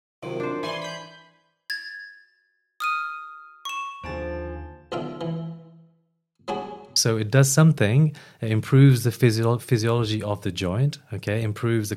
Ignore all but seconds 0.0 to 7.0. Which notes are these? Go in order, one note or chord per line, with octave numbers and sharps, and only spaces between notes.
F#2 C3 D#3 F3
D4 C5
E3 D4 B4 G#5 C6
B5 G6
G#6 A6
D#6 F6 D#7
C#6 E7
D#2 D3 F3 C5 G#5 A5 A6 D7
B1 D3 D#3 F4 E5 G5
E3
F#3 G3 D4 F#4 G#4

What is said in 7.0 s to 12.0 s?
So it does something, it improves the physio- physiology of the joint, okay, improves the